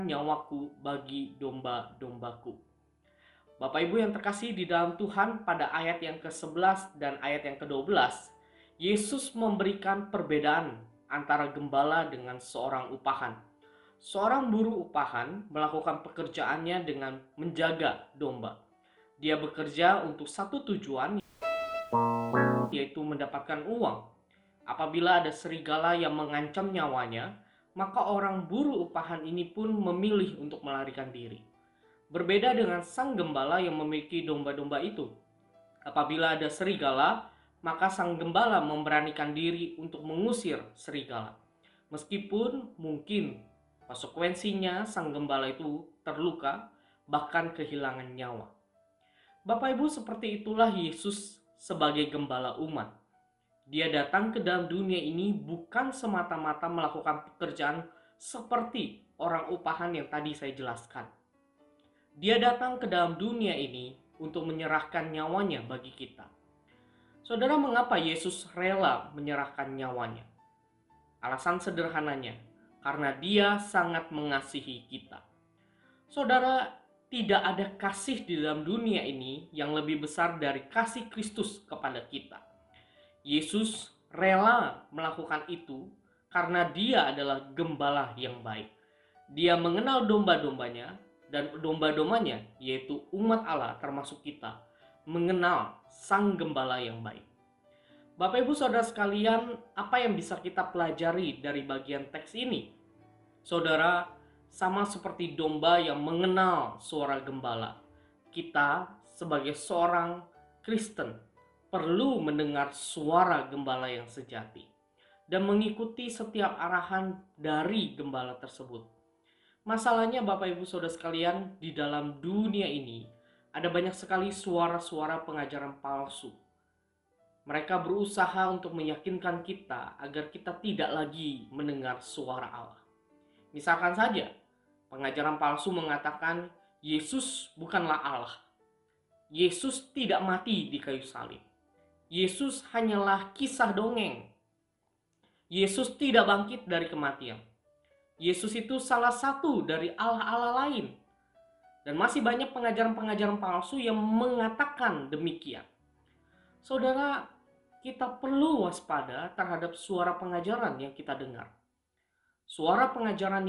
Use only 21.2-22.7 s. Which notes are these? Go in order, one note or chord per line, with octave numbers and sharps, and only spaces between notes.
E5
A#2 E5
B2 A3 C#4